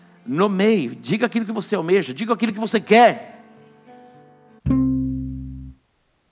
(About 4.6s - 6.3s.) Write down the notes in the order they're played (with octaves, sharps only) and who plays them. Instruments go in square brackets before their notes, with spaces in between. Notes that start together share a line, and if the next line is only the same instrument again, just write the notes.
[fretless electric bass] C2 C4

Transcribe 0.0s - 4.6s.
Nomeie, diga aquilo que você almeja, diga aquilo que você quer.